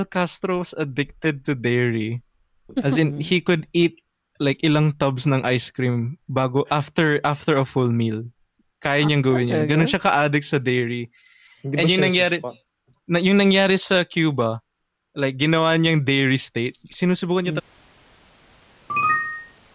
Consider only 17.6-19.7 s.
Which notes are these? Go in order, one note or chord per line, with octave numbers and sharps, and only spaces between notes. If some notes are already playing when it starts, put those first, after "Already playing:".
D6
D#7
D#6
A#6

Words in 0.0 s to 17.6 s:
Castro was addicted to dairy. As in, he could eat like ilang tubs ng ice cream bago after after a full meal. Kaya niyang gawin yun. talaga? Ganun siya ka-addict sa dairy. Hindi And yung nangyari, na, yung nangyari sa Cuba, like ginawa niyang dairy state. Sinusubukan niya Mhm.